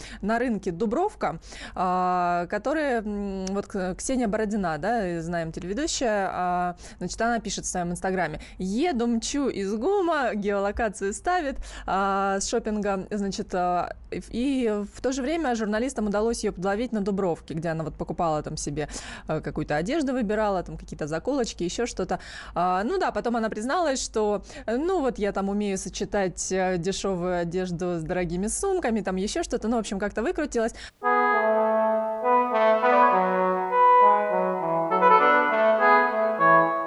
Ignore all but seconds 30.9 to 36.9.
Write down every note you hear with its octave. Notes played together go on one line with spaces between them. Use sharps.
B3 G#4
A3
B3 B4
A3
B3 B4
D5
C#5
F#3
B4
G#3
F#3
E3
F#3 A4
B4
A4
B3 D4
A3
B3 G#4
A3
E3 C#5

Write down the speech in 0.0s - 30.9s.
на рынке Дубровка, а, которые, вот Ксения Бородина, да, знаем телеведущая, а, значит, она пишет в своем инстаграме, еду, мчу из ГУМа, геолокацию ставит а, с шопинга, значит, а, и в то же время журналистам удалось ее подловить на Дубровке, где она вот покупала там себе э, какую-то одежду выбирала, там какие-то заколочки, еще что-то. А, Ну да, потом она призналась, что, ну вот я там умею сочетать э, дешевую одежду с дорогими сумками, там еще что-то, ну, в общем, как-то выкрутилась.